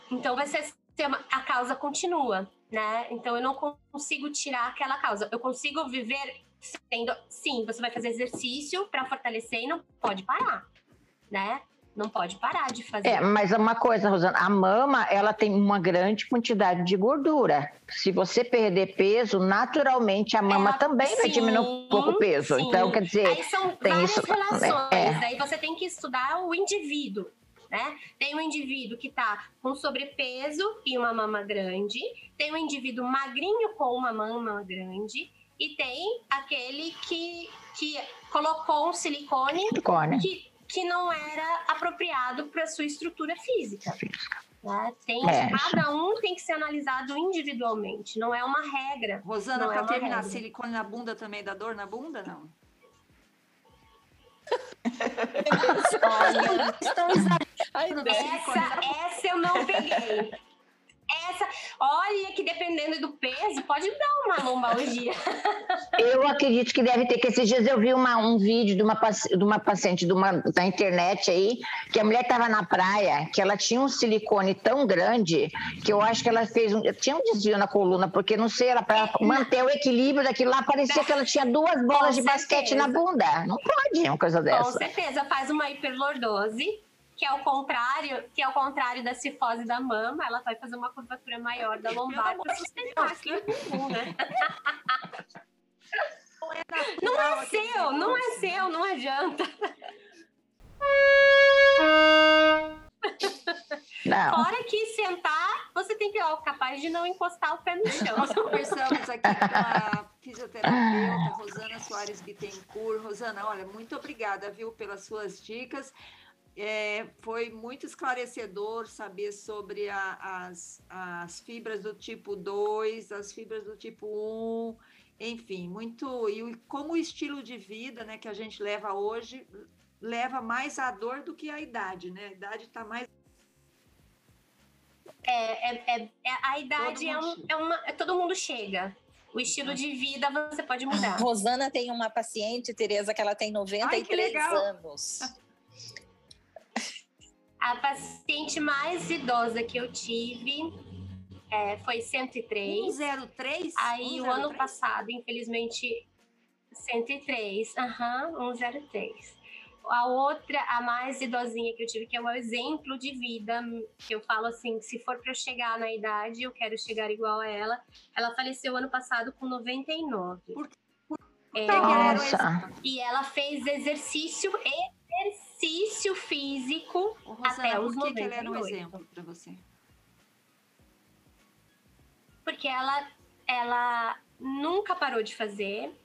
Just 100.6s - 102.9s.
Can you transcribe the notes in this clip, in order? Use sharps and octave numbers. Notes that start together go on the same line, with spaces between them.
C#5
D#4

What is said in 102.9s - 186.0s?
Não. Fora que sentar, você tem que ser capaz de não encostar o pé no chão. Nós conversamos aqui com a fisioterapeuta Rosana Soares Bittencourt. Rosana, olha, muito obrigada, viu, pelas suas dicas. É, foi muito esclarecedor saber sobre a, as, as fibras do tipo 2, as fibras do tipo 1, enfim, muito. E como o estilo de vida né, que a gente leva hoje leva mais a dor do que a idade, né? A idade está mais. É, é, é, é a idade é, um, é uma. É, todo mundo chega. O estilo de vida você pode mudar. Rosana tem uma paciente, Tereza, que ela tem 93 Ai, anos. A paciente mais idosa que eu tive é, foi 103. 103? Aí 103? o ano passado, infelizmente, 103. Aham, uhum, 103. A outra, a mais idosinha que eu tive, que é um exemplo de vida, que eu falo assim, se for para eu chegar na idade, eu quero chegar igual a ela. Ela faleceu ano passado com 99. Por, por, é, Nossa. E ela fez exercício e exercício físico Rosana, até os por que, que ela era um exemplo para você? Porque ela, ela nunca parou de fazer.